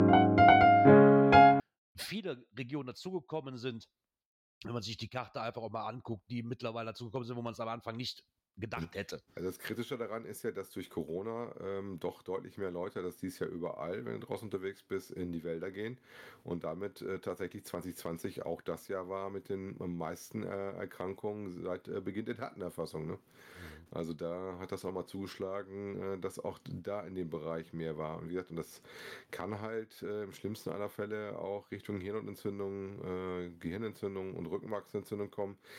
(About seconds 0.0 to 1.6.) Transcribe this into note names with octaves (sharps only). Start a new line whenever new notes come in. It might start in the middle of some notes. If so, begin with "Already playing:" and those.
Already playing: G#2 F#3 C#4
F5
F#5
F5
F#5
F5
C#3 G#3 C#4
F5 G#5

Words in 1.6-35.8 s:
viele Regionen dazugekommen sind. Wenn man sich die Karte einfach auch mal anguckt, die mittlerweile dazugekommen sind, wo man es am Anfang nicht gedacht hätte. Also das Kritische daran ist ja, dass durch Corona ähm, doch deutlich mehr Leute, dass dies ja überall, wenn du draußen unterwegs bist, in die Wälder gehen und damit äh, tatsächlich 2020 auch das Jahr war mit den meisten äh, Erkrankungen seit äh, Beginn der Datenerfassung. Ne? Also da hat das auch mal zugeschlagen, äh, dass auch da in dem Bereich mehr war. Und wie gesagt, und das kann halt äh, im schlimmsten aller Fälle auch Richtung Hirnentzündung, äh, Gehirnentzündung und Rückenmarksentzündung kommen,